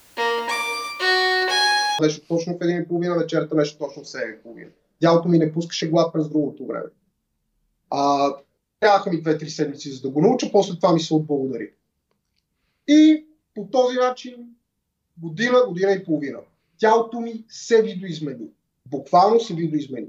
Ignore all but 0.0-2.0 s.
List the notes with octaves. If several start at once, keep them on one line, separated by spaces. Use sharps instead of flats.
A#3
D6
F#4
G#5